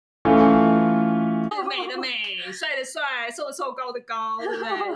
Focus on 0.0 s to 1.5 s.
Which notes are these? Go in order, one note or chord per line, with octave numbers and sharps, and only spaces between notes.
E3 A3 C#4 F4